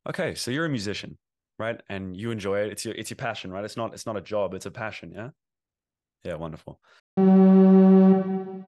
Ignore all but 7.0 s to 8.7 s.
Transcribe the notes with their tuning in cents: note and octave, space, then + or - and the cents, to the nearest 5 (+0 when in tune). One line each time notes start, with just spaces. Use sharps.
F#3 +45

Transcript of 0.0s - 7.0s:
Okay, so you're a musician, right? And you enjoy it. It's your it's your passion, right? It's not it's not a job, it's a passion, yeah? Yeah, wonderful.